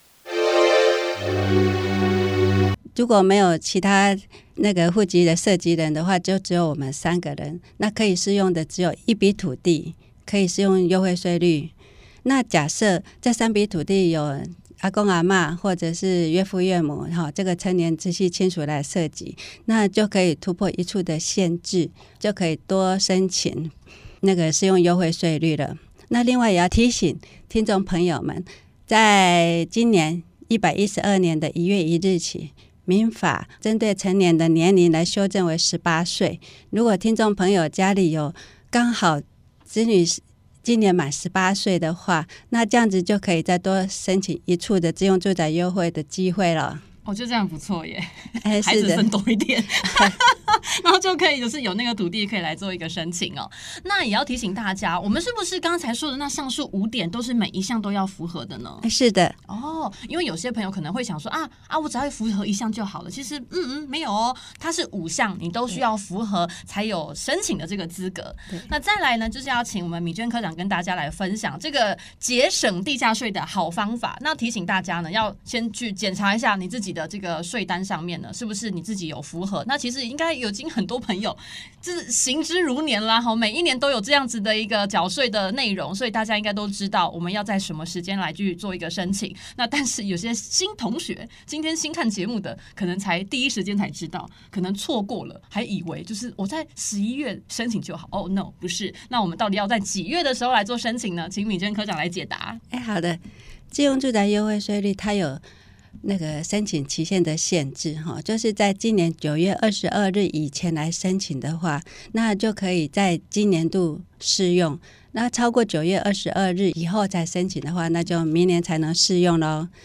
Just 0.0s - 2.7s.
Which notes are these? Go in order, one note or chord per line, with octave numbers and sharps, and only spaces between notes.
F4 A4 C5 D5 D#5 G5
G2 F#4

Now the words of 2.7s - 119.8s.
如果没有其他那个户籍的设籍人的话，就只有我们三个人，那可以适用的只有一笔土地，可以适用优惠税率。那假设这三笔土地有阿公阿嬷或者是岳父岳母哈，这个成年直系亲属来涉及，那就可以突破一处的限制，就可以多申请那个适用优惠税率了。那另外也要提醒听众朋友们，在今年一百一十二年的一月一日起。民法针对成年的年龄来修正为十八岁。如果听众朋友家里有刚好子女今年满十八岁的话，那这样子就可以再多申请一处的自用住宅优惠的机会了。我觉得这样不错耶，还是分多一点。然后就可以就是有那个土地可以来做一个申请哦。那也要提醒大家，我们是不是刚才说的那上述五点都是每一项都要符合的呢？是的。哦，因为有些朋友可能会想说啊啊，我只要符合一项就好了。其实嗯嗯没有哦，它是五项，你都需要符合才有申请的这个资格。那再来呢，就是要请我们米娟科长跟大家来分享这个节省地价税的好方法。那提醒大家呢，要先去检查一下你自己的这个税单上面呢，是不是你自己有符合。那其实应该有经很多朋友就是行之如年啦，哈，每一年都有这样子的一个缴税的内容，所以大家应该都知道我们要在什么时间来去做一个申请。那但是有些新同学今天新看节目的，可能才第一时间才知道，可能错过了，还以为就是我在十一月申请就好。哦，no，不是。那我们到底要在几月的时候来做申请呢？请米娟科长来解答。哎，好的，自用住宅优惠税率它有。那个申请期限的限制，哈，就是在今年九月二十二日以前来申请的话，那就可以在今年度适用。那超过九月二十二日以后再申请的话，那就明年才能适用喽。